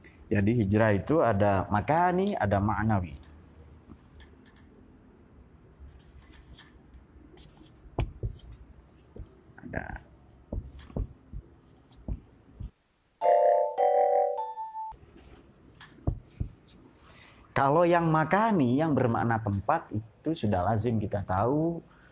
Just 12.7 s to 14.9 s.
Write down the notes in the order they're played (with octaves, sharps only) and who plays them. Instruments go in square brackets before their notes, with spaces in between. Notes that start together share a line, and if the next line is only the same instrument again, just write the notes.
[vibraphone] B4 C5 D5 D#5 F5 A5
B4 C#5 D5 F#5 G5
A5